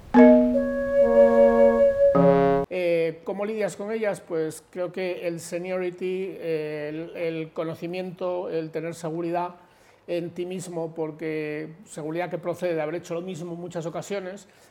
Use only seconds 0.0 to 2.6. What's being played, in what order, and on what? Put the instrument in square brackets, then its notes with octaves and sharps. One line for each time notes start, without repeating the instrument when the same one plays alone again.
[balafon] B3 A#4 D#5
[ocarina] C#5
[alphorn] A#3
[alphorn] C#3 [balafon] F3